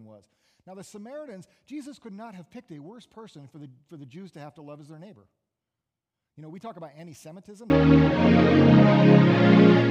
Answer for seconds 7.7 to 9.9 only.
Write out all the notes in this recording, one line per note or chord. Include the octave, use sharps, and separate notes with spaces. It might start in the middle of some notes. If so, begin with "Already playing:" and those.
Already playing: D#2 D#3 C#4
F2 C#3 A#3 D#4
C#3 F3 G#3 D#4
A#2 F3 G#3 C#4 F4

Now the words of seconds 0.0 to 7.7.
was. Now, the Samaritans, Jesus could not have picked a worse person for the, for the Jews to have to love as their neighbor. You know, we talk about anti Semitism,